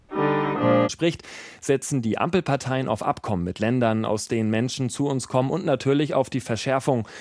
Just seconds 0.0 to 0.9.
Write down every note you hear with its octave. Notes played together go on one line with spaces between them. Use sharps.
D3 G3 D#4
A#2 F3 G#3 D4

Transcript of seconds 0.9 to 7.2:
spricht, setzen die Ampelparteien auf Abkommen mit Ländern, aus denen Menschen zu uns kommen und natürlich auf die Verschärfung,